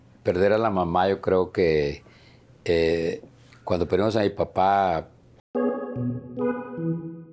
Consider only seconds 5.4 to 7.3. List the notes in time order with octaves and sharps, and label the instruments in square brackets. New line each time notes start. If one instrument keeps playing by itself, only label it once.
[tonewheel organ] B3 G#4 C#5
B2
B3 G#4 B4
E3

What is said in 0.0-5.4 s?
perder a la mamá, yo creo que eh, cuando perdimos a mi papá